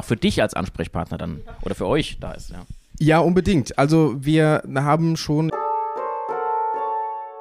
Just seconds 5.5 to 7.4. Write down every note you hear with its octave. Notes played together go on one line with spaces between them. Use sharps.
G#4 A4 D5
A#4 C5 C#5
A4 A#4 F#5
A4 C#5 A5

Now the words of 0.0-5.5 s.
für dich als Ansprechpartner dann oder für euch da ist, ja. Ja, unbedingt. Also wir haben schon,